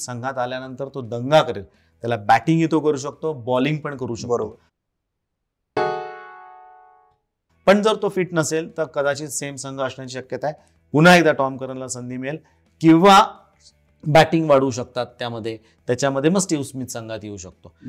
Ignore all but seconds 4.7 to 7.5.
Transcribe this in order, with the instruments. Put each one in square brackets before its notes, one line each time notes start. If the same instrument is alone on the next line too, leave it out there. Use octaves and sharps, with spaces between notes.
[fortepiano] F#4 G#4 A4 D#5 F#5 G#5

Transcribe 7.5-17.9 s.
पण जर तो फिट नसेल तर कदाचित सेम संघ असण्याची शक्यता आहे. पुन्हा एकदा टॉम करनला संधी मिळेल. किंवा बॅटिंग वाढवू शकतात त्यामध्ये. त्याच्यामध्ये मग स्टीव्ह स्मिथ संघात येऊ शकतो.